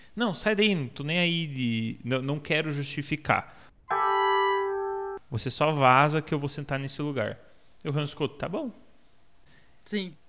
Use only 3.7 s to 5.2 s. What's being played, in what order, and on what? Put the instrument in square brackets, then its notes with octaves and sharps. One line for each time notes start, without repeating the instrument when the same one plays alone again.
[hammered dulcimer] G4 A4 G#5 [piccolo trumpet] B5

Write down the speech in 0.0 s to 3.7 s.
Não, sai daí, não tô nem aí. De... Não, não quero justificar.